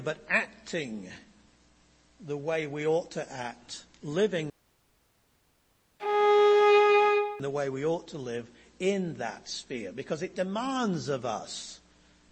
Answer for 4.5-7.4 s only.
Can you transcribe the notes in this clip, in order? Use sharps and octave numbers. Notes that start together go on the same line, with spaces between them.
G#4